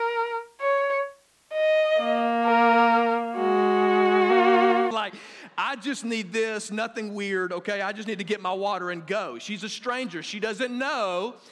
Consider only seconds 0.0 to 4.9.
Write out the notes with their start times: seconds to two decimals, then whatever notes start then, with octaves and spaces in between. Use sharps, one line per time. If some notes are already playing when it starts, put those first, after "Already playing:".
Already playing: A#4
0.61 C#5
1.53 D#5
2.00 A#3
2.45 A#4
3.37 G#3 F#4
4.29 A#3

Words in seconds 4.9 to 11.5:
Like, I just need this, nothing weird, okay? I just need to get my water and go. She's a stranger. She doesn't know